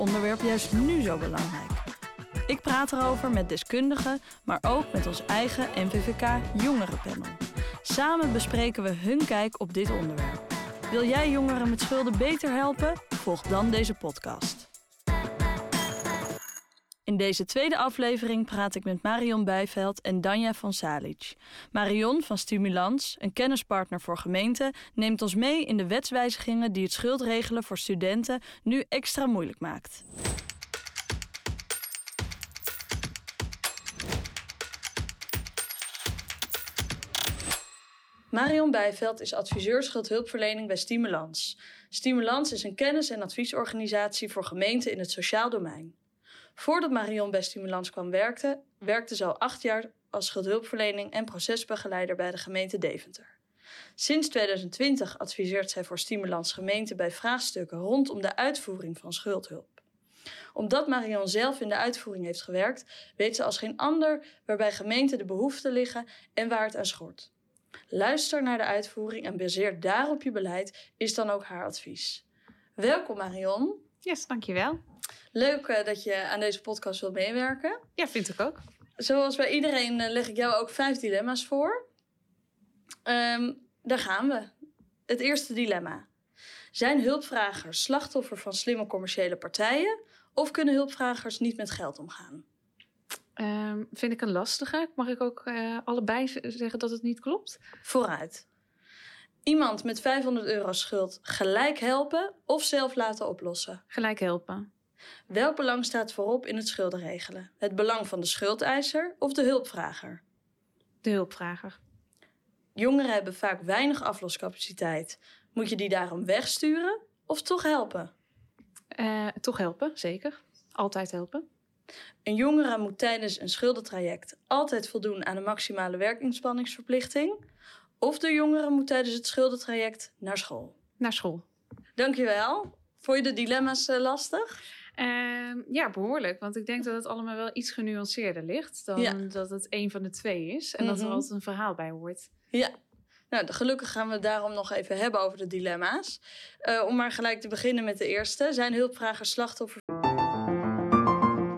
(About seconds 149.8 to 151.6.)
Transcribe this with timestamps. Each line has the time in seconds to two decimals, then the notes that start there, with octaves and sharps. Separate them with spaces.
149.89 E3
150.04 C3 A5
150.18 E3 A5
150.33 A2
150.48 F3
150.63 A2
150.78 F3
150.92 A#2 D6
151.07 F3 C6
151.22 A#2 C6
151.37 F3